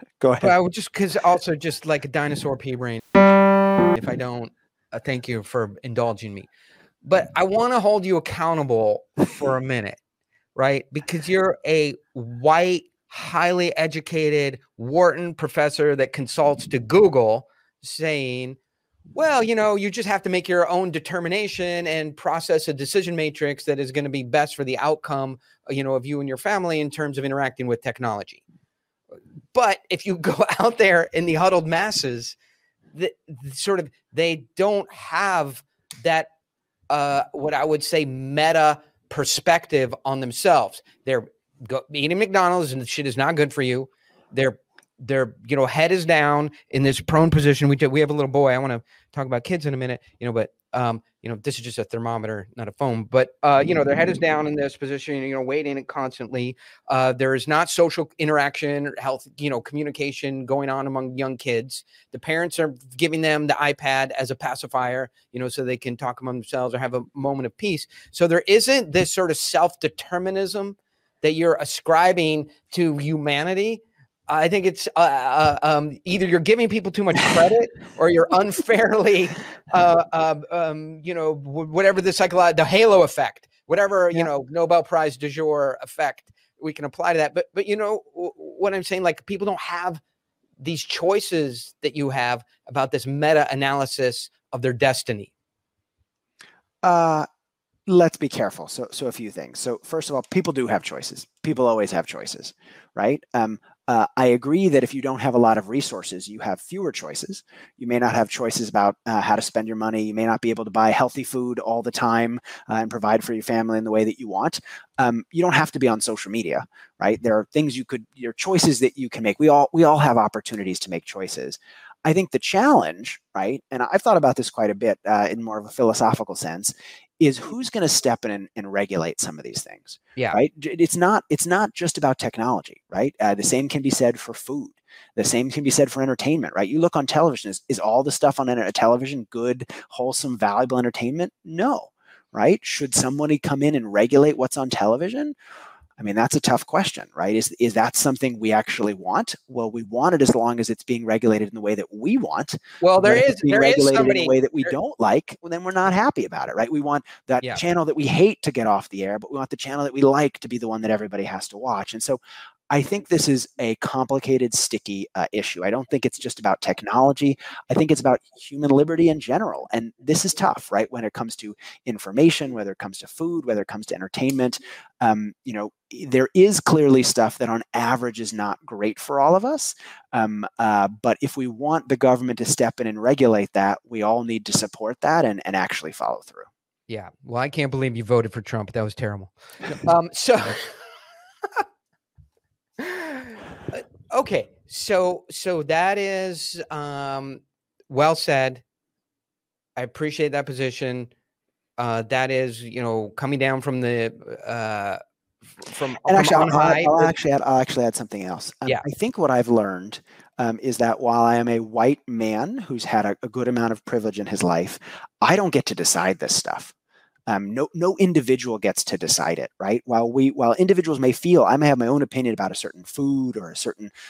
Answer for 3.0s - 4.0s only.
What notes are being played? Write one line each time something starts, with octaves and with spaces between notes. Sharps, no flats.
G3
F3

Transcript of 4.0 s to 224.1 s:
If I don't, uh, thank you for indulging me. But I want to hold you accountable for a minute, right? Because you're a white highly educated Wharton professor that consults to Google saying, well, you know, you just have to make your own determination and process a decision matrix that is going to be best for the outcome, you know, of you and your family in terms of interacting with technology. But if you go out there in the huddled masses, the, the sort of they don't have that uh, what I would say meta perspective on themselves. They're go, eating McDonald's and the shit is not good for you. Their their you know head is down in this prone position. We we have a little boy. I want to talk about kids in a minute. You know, but um, you know, this is just a thermometer, not a phone. But uh, you know, their head is down in this position. You know, waiting it constantly. Uh, there is not social interaction, health, you know, communication going on among young kids. The parents are giving them the iPad as a pacifier, you know, so they can talk among themselves or have a moment of peace. So there isn't this sort of self determinism that you're ascribing to humanity I think it's uh, uh, um, either you're giving people too much credit or you're unfairly, uh, um, um, you know, whatever the psychological, the halo effect, whatever, yeah. you know, Nobel Prize du jour effect we can apply to that. But, but, you know, what I'm saying, like people don't have these choices that you have about this meta analysis of their destiny. Uh, let's be careful. So, so a few things. So, first of all, people do have choices. People always have choices, right? Um, uh, I agree that if you don't have a lot of resources, you have fewer choices. You may not have choices about uh, how to spend your money. You may not be able to buy healthy food all the time uh, and provide for your family in the way that you want. Um, you don't have to be on social media, right? There are things you could, your choices that you can make. We all we all have opportunities to make choices. I think the challenge, right, and I've thought about this quite a bit uh, in more of a philosophical sense, is who's going to step in and, and, regulate some of these things. Yeah. Right. It's not. It's not just about technology. Right. Uh, the same can be said for food. The same can be said for entertainment. Right. You look on television. Is, is all the stuff on a television good, wholesome, valuable entertainment? No. Right. Should somebody come in and regulate what's on television? I mean, that's a tough question, right? Is is that something we actually want? Well, we want it as long as it's being regulated in the way that we want. Well, there is being there regulated is somebody in a way that we there, don't like. Well, then we're not happy about it, right? We want that yeah. channel that we hate to get off the air, but we want the channel that we like to be the one that everybody has to watch. And so, I think this is a complicated, sticky uh, issue. I don't think it's just about technology. I think it's about human liberty in general. And this is tough, right? When it comes to information, whether it comes to food, whether it comes to entertainment, um, you know, there is clearly stuff that on average is not great for all of us. Um, uh, but if we want the government to step in and regulate that, we all need to support that and, and actually follow through. Yeah. Well, I can't believe you voted for Trump. That was terrible. Um, so. okay so so that is um well said i appreciate that position uh that is you know coming down from the uh from, and actually, I'll, high, I'll, actually add, I'll actually add something else. Um, yeah. I think what I've learned um, is that while I am a white man who's had a, a good amount of privilege in his life, I don't get to decide this stuff. Um, no, no individual gets to decide it, right? While we, while individuals may feel, I may have my own opinion about a certain food or a certain,